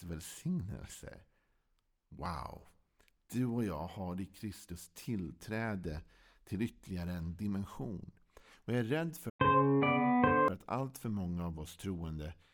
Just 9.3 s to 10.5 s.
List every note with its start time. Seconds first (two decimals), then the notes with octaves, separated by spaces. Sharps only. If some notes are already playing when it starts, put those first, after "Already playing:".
9.41 C#3 C5
9.82 B3 D5
10.24 D3 C5